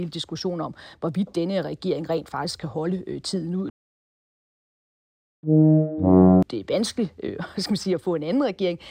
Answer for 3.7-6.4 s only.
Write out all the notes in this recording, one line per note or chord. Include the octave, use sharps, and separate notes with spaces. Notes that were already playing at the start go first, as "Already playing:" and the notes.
D#3
F#2